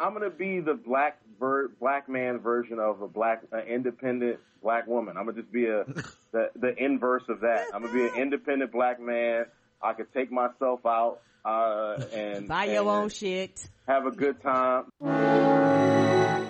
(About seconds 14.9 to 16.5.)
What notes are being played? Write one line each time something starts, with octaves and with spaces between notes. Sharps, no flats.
D#3 E3 A3 C#4 F4 A4
A2 F#4 B6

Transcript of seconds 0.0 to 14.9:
I'm gonna be the black ver- black man version of a black uh, independent black woman. I'm gonna just be a the the inverse of that. I'm gonna be an independent black man. I could take myself out uh, and Buy your and own shit. have a good time.